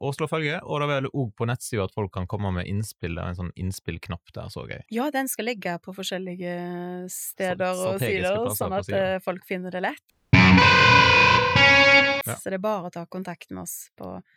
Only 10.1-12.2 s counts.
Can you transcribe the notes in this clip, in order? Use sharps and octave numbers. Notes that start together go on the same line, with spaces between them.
F#2
B4 C5
C#4